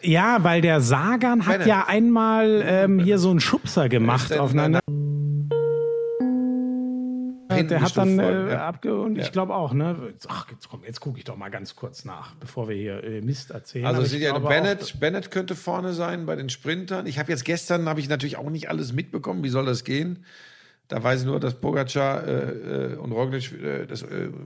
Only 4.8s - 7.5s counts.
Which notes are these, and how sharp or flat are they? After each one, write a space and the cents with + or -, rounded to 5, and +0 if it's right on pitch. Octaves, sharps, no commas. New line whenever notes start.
D3 -15
A#4 -5
B3 +40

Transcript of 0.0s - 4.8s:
Ja, weil der Sagan hat Bennett. ja einmal ähm, hier so einen Schubser gemacht dann aufeinander.